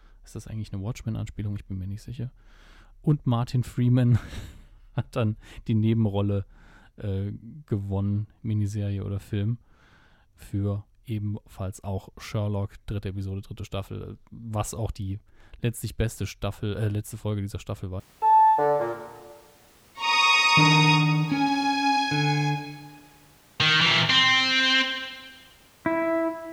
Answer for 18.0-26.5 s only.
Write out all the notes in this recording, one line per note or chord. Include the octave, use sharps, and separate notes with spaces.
A5
D3
A#2
A#5 C#6 D#6
D#3 D4 A#4
C#4 G#5
D3
D#3
A#2 E3
C4
E4